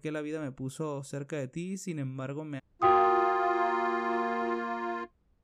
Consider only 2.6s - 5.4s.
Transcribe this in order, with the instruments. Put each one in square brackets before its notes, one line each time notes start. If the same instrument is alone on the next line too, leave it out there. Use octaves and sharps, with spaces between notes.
[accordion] A#3 F4 [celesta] F#4 G5 D#6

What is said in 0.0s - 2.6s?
qué la vida me puso cerca de ti, sin embargo me